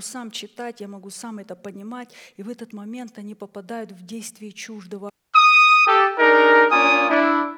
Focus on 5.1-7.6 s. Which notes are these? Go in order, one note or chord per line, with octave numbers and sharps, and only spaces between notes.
D#6
G4 A4
D4 D#4 G#4 A#4
A#3 C#4 D4 F4 G#5 D#6
D4 E4